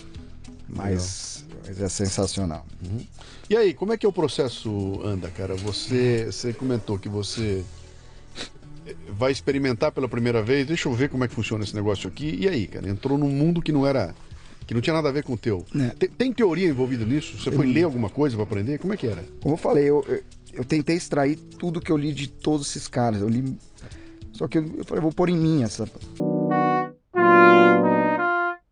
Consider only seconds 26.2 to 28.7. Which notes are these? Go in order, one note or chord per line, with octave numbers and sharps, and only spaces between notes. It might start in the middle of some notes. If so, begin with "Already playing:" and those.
Already playing: D#3 F#3 B3 D4
F#4
A#2 F#3 B3 D4 F4
D#4
F4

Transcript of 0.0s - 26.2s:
mas, mas, é sensacional. Uhum. E aí, como é que é o processo anda, cara? Você, você comentou que você vai experimentar pela primeira vez, deixa eu ver como é que funciona esse negócio aqui. E aí, cara, entrou num mundo que não era que não tinha nada a ver com o teu. É. Tem, tem, teoria envolvida nisso? Você foi ler alguma coisa para aprender? Como é que era? Como eu falei, eu, eu tentei extrair tudo que eu li de todos esses caras. Eu li. Só que eu, eu falei, vou pôr em mim essa.